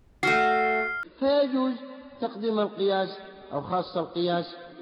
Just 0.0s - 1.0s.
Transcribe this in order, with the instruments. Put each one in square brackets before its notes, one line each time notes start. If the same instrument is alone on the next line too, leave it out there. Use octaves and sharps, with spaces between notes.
[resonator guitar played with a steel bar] A3 F#4 [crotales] F6 C7